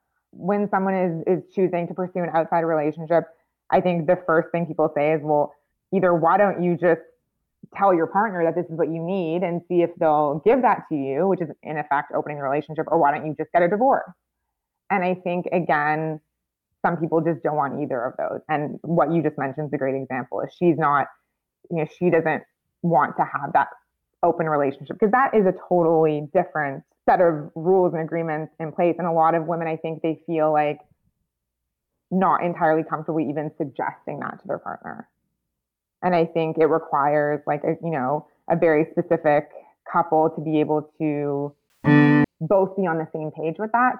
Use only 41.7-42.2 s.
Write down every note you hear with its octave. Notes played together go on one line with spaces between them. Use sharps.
D3 B3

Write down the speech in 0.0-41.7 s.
when someone is is choosing to pursue an outside relationship i think the first thing people say is well either why don't you just tell your partner that this is what you need and see if they'll give that to you which is in effect opening the relationship or why don't you just get a divorce and i think again some people just don't want either of those. And what you just mentioned is a great example. Is she's not, you know, she doesn't want to have that open relationship because that is a totally different set of rules and agreements in place. And a lot of women, I think, they feel like not entirely comfortable even suggesting that to their partner. And I think it requires like a, you know, a very specific couple to be able to